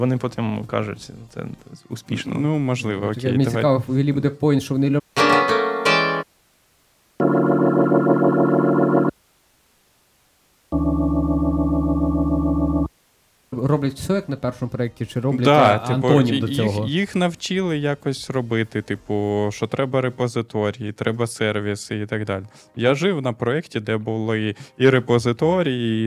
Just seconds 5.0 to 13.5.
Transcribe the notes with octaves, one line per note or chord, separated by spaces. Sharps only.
C#3 F#3 A#3 B3 D4
B3 C#4
A3 A#3
E3 G#3 C#4 D5 G5 A5
D3 F#3 A#3 C#4 E4 F4
D2 E3 C#4 D4